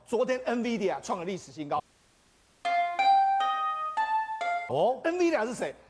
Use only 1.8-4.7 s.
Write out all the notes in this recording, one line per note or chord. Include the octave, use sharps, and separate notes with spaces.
F4
G5
D#5
A5
F5